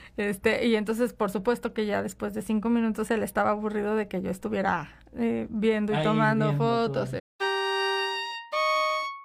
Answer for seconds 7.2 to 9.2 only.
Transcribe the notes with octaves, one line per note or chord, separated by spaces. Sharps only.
G4 A#5
D#5 C#6